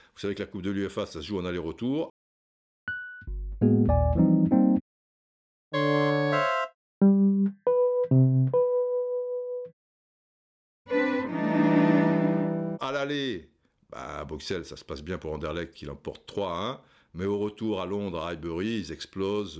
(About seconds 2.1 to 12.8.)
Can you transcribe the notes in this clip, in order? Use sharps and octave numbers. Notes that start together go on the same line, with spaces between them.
F#6
G1
A2 G#3 A#3 B3 F#4 G#4
A1 D#2 A#2 D5 G#5
E3 F3 G3 C4 D#4
G3 A#3 C4 D#4
D3 C#5 C6
C5 E5 F5
G3
B4
C3
B4
C4 D4 B4
E3 G3 A3 D4 D#4